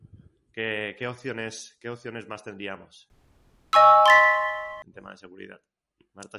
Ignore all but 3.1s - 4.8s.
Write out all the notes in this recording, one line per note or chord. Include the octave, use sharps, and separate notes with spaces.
D#5 G#5 C#6 E6
C6 A6 B6